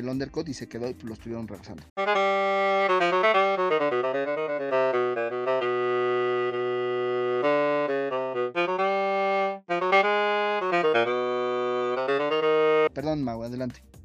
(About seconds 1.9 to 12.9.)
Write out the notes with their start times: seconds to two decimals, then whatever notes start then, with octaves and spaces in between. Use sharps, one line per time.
1.97 G3
2.06 G#3
2.15 G3
2.89 F#3
3.00 F3
3.12 F#3
3.23 A3
3.34 G3
3.57 F#3
3.70 D#3
3.79 D3
3.91 B2
4.03 C3
4.13 C#3
4.25 D3
4.36 D#3
4.48 D3
4.59 C#3
4.71 C3
4.93 B2
5.16 A#2
5.30 B2
5.46 C3
5.61 B2
6.52 B2
7.43 D3
7.88 C#3
8.11 C3
8.34 B2
8.56 F3
8.67 F#3
8.78 G3
9.70 F3
9.81 F#3
9.92 G3
10.03 G#3
10.61 F#3
10.72 F3
10.83 D#3
10.94 A#2
11.05 B2
11.96 C3
12.08 C#3
12.19 D3
12.30 D#3
12.42 D#3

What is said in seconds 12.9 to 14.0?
Perdón, Mau, adelante.